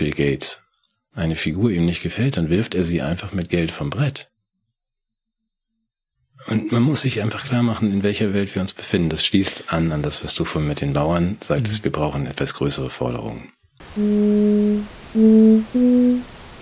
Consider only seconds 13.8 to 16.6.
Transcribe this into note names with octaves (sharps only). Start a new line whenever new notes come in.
G#3
A3
B3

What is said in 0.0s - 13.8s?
Bill Gates eine Figur ihm nicht gefällt, dann wirft er sie einfach mit Geld vom Brett. Und man muss sich einfach klar machen, in welcher Welt wir uns befinden. Das schließt an an das, was du von mit den Bauern sagtest. Mhm. Wir brauchen etwas größere Forderungen.